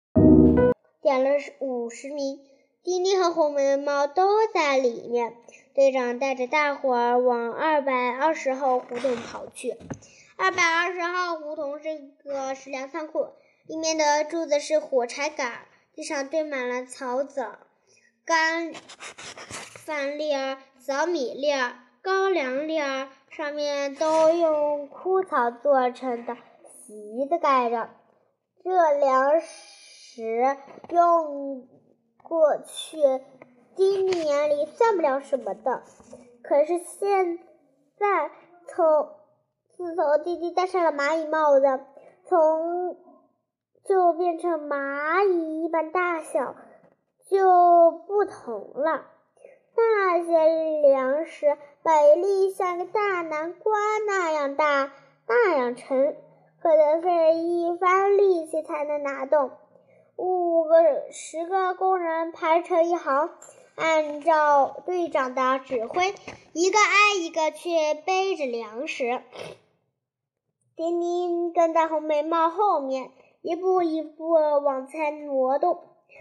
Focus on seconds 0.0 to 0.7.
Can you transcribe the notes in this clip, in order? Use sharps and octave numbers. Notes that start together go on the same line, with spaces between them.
D#2 D#3 F#3 B3 D#5
B4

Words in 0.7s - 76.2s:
点了五十名。丁丁和红眉毛都在里面。队长带着大伙儿往二百二十号胡同跑去。二百二十号胡同是个食粮仓库，里面的柱子是火柴杆，地上堆满了草籽、干饭粒儿、小米粒儿、高粱粒儿，上面都用枯草做成的席子盖着。这粮食用。过去，今年里算不了什么的。可是现在，从自从弟弟戴上了蚂蚁帽子，从就变成蚂蚁一般大小，就不同了。那些粮食，每粒像个大南瓜那样大，那样沉，可得费一番力气才能拿动。五个、十个工人排成一行，按照队长的指挥，一个挨一个去背着粮食。丁丁跟在红眉毛后面，一步一步往前挪动。